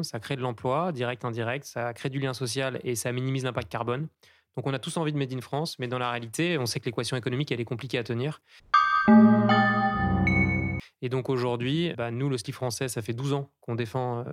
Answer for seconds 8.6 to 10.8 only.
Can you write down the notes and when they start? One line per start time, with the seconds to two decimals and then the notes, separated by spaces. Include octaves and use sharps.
8.74 D6 D#6 G6
9.08 A#2 G#3 A3
9.49 G5 D#6 A6
9.90 C2 F#2
10.27 C#7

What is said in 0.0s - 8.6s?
Ça crée de l'emploi, direct, indirect, ça crée du lien social et ça minimise l'impact carbone. Donc on a tous envie de Made in France, mais dans la réalité, on sait que l'équation économique, elle est compliquée à tenir.